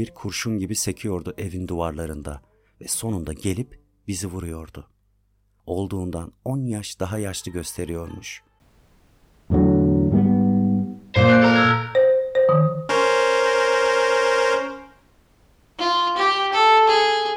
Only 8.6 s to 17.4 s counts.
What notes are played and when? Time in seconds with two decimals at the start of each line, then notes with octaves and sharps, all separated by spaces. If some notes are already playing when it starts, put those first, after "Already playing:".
9.50 E2 A2 D3 F#3
10.11 G#2 G3 G#3 B3
11.16 A#2 C5
11.30 F#6 G6 D7
11.42 A4 A#5 F7
11.55 E6 G#6
11.95 C5
12.35 C5
12.49 D#3
12.89 C#4 A#4 C5
15.79 F4
16.17 G4
16.53 A4
16.88 G#4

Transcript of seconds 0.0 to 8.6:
bir kurşun gibi sekiyordu evin duvarlarında ve sonunda gelip bizi vuruyordu. Olduğundan on yaş daha yaşlı gösteriyormuş.